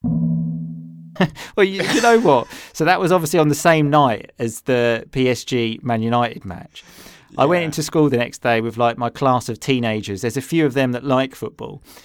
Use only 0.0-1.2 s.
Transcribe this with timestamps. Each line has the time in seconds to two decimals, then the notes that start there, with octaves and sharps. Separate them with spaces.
0.04 E3 A#3 B3